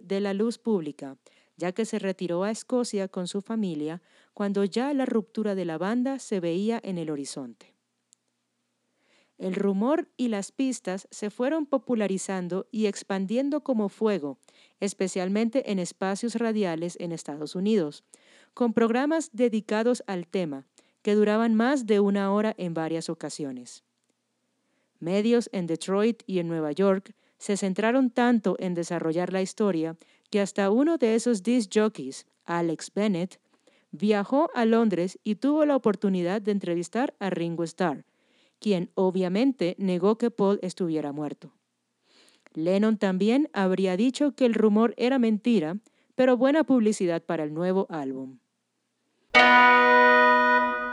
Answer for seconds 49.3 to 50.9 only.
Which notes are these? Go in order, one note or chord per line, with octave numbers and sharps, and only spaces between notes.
B3 F4 B4 D#5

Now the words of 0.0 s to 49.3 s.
de la luz pública, ya que se retiró a Escocia con su familia cuando ya la ruptura de la banda se veía en el horizonte. El rumor y las pistas se fueron popularizando y expandiendo como fuego, especialmente en espacios radiales en Estados Unidos, con programas dedicados al tema, que duraban más de una hora en varias ocasiones. Medios en Detroit y en Nueva York se centraron tanto en desarrollar la historia que hasta uno de esos disc jockeys, Alex Bennett, viajó a Londres y tuvo la oportunidad de entrevistar a Ringo Starr, quien obviamente negó que Paul estuviera muerto. Lennon también habría dicho que el rumor era mentira, pero buena publicidad para el nuevo álbum.